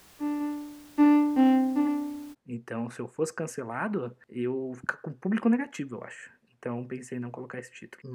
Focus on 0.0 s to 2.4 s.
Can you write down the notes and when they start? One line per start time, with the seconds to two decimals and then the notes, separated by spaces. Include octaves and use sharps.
0.20 D4
0.99 D4
1.37 C4
1.76 D4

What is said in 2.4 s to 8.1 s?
Então, se eu fosse cancelado, eu ficar com público negativo, eu acho. Então, pensei em não colocar esse título.